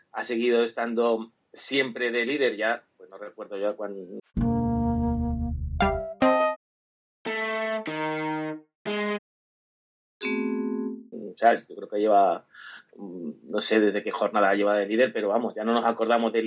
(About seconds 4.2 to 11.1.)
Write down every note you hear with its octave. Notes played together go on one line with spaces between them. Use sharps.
E1 D2 A#3
G3 E5 F5
C4 D#5 A5
A3
D#3
G#3
A3 B3 C4 F#4 G#4